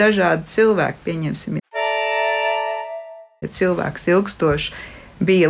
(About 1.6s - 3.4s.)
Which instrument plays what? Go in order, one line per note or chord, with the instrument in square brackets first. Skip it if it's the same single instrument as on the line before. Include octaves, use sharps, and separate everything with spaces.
[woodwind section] A4 D5 A#5 [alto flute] E5 [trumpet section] A5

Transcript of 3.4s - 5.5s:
ja cilvēks ilgstoši bija